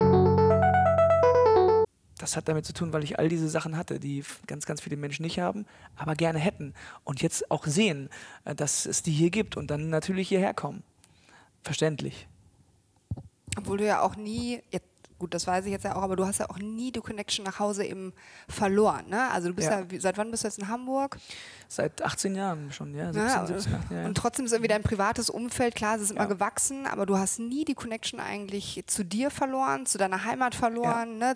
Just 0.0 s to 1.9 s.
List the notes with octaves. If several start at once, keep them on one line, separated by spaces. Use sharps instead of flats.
F#2 C#3 F#3 A4
F#4
A4
A4
E5
F#5
F#5
E5
E5
E5
B4
B4
A4
F#4
A4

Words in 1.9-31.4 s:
das hat damit zu tun, weil ich all diese Sachen hatte, die ganz, ganz viele Menschen nicht haben, aber gerne hätten und jetzt auch sehen, äh, dass es die hier gibt und dann natürlich hierher kommen. Verständlich. Obwohl du ja auch nie, jetzt gut, das weiß ich jetzt ja auch, aber du hast ja auch nie die Connection nach Hause eben verloren. Ne? Also du bist ja. ja, seit wann bist du jetzt in Hamburg? Seit 18 Jahren schon, ja. 17, ja, 17, 18, ja. Und trotzdem ist irgendwie dein privates Umfeld, klar, es ist immer gewachsen, aber du hast nie die Connection eigentlich zu dir verloren, zu deiner Heimat verloren, ne?